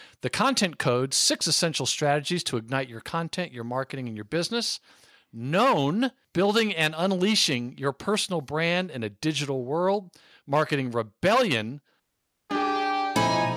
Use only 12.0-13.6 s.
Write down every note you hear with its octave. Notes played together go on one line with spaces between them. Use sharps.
D4 G4 G#4
B2 F3 D#4 E4 A4 C5 G#5 B5